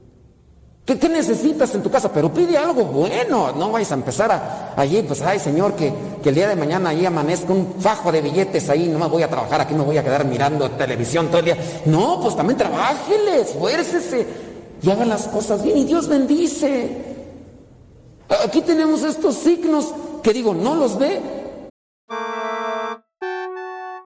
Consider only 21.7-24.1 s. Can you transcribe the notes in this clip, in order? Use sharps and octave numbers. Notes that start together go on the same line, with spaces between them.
A3 A#3 D6
E5
F#4 G5 A5
A5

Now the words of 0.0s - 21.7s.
¿Qué, necesitas en tu casa? Pero pide algo bueno, no vayas a empezar a, allí, pues, ay Señor, que, que el día de mañana ahí amanezca un fajo de billetes ahí, no me voy a trabajar aquí, me voy a quedar mirando televisión todo el día. No, pues también trabájele, esfuércese y haga las cosas bien y Dios bendice. Aquí tenemos estos signos que digo, no los ve